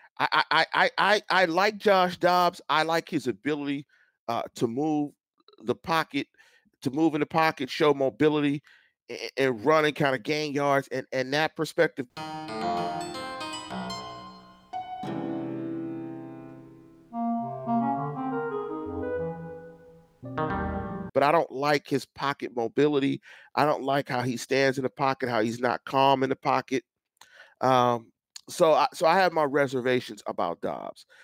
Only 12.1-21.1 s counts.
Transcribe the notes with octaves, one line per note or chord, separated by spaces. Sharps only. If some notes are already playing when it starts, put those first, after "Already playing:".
D#3
A2
F2
D#3
A5
C4
D#4
B5
B1
C6
F#5
C3 E3 G#3 C#4 D4
A#3
C3
A#3
C#4
D3
C4
A#4
G#4
D#4
F2
B4
E3
B2 C4 D5
D#3
G1 D#2 G3 A5
A2 F3 G#3